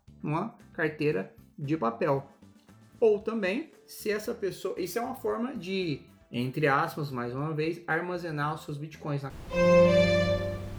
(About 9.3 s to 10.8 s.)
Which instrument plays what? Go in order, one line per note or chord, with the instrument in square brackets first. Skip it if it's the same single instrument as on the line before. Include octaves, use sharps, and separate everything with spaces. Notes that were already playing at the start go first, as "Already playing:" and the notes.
[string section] G2 F3 C5
D5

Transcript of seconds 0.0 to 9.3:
numa carteira de papel. Ou também, se essa pessoa. Isso é uma forma de, entre aspas, mais uma vez, armazenar os seus bitcoins na